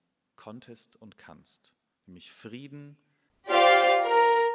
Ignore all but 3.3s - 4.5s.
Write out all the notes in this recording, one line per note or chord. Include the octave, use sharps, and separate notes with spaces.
F4 G4 C5 D5 F5
A#4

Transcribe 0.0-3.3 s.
konntest und kannst, nämlich Frieden,